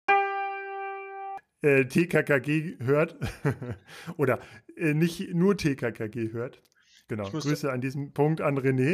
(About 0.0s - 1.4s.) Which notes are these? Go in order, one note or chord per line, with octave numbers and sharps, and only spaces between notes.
G4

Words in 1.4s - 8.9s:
äh, TKKG hört oder äh, nicht nur TKKG hört. Genau. Grüße an diesem Punkt an René.